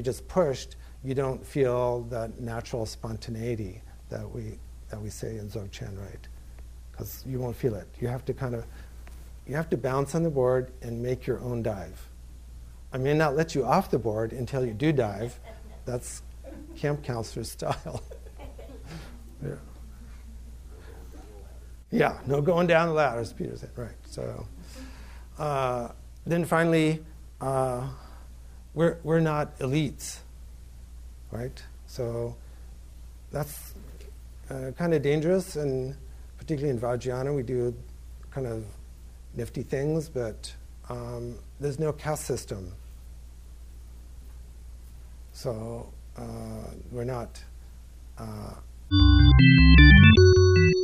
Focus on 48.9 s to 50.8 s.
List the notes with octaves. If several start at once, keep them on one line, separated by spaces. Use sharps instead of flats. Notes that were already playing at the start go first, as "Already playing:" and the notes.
Already playing: F#2 D4
C2
C3
E3 C4
C2
D3 D4
G3
F#2
A3
F#2 F#4
F#2
E3